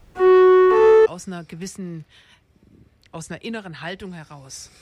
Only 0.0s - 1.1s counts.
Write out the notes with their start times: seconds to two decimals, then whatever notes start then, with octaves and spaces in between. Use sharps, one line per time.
0.17 F#4
0.72 A4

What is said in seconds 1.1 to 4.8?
aus einer gewissen aus einer inneren Haltung heraus.